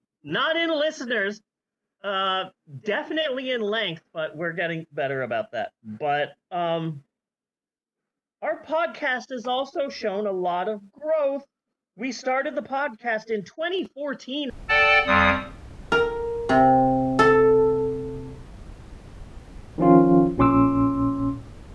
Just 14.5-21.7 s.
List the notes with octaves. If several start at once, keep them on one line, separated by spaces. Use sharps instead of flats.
A4 D5 F#5 G5 A5
F2 G3 D#6
A#4
C3
A4
D#3 F3 C#4 F4
A#1 A#2 C#4 C6 D6 E6